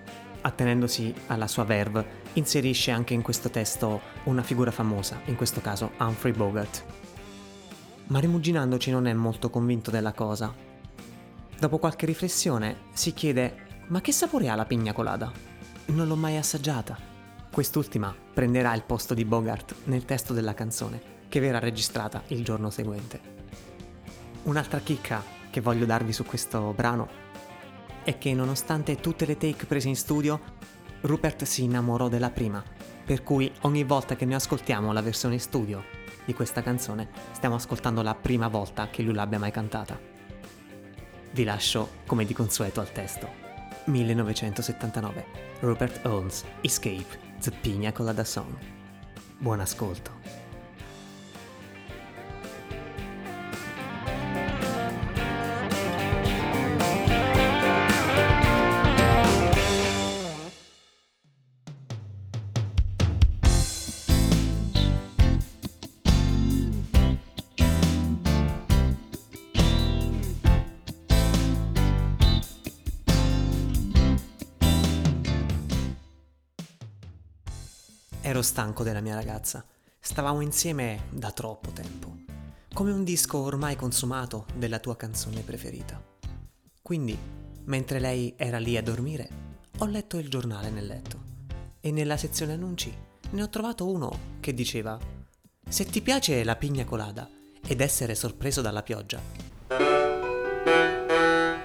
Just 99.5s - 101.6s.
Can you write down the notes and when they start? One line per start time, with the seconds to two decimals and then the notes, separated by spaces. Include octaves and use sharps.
99.71 C3
99.79 D3 F#4
100.22 B4
100.44 G4
100.66 E3 F#4
101.09 E3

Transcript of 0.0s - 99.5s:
Attenendosi alla sua verve, inserisce anche in questo testo una figura famosa, in questo caso Humphrey Bogart. Ma rimuginandoci non è molto convinto della cosa. Dopo qualche riflessione si chiede ma che sapore ha la pigna colada? Non l'ho mai assaggiata. Quest'ultima prenderà il posto di Bogart nel testo della canzone che verrà registrata il giorno seguente. Un'altra chicca che voglio darvi su questo brano è che nonostante tutte le take prese in studio, Rupert si innamorò della prima, per cui ogni volta che noi ascoltiamo la versione studio di questa canzone stiamo ascoltando la prima volta che lui l'abbia mai cantata. Vi lascio, come di consueto, al testo. 1979 Rupert Owens Escape The Pina Colada Song. Buon ascolto. Ero stanco della mia ragazza. Stavamo insieme da troppo tempo. Come un disco ormai consumato della tua canzone preferita. Quindi, mentre lei era lì a dormire, ho letto il giornale nel letto. E nella sezione annunci ne ho trovato uno che diceva: Se ti piace la pigna colada ed essere sorpreso dalla pioggia,